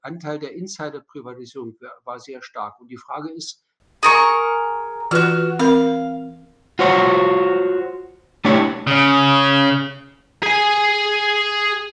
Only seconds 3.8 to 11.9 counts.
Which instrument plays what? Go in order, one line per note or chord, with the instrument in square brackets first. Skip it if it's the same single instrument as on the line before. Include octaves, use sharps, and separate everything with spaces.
[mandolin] G#4 A#4 C#6
[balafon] E3 F4 B4 [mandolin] F#4 F6
[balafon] C4 A#4 B5 [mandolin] F5
[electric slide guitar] F4 F#4 C5 C#5
A3 D4 E4 G4 C#5
[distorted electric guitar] C#3
G#4 G#5